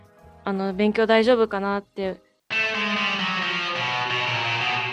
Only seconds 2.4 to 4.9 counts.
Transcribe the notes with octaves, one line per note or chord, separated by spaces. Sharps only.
A3
G#3
G3
F#3
F3
B2
B2
A#2
A#2
B2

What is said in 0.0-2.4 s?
あの、勉強大丈夫かなって、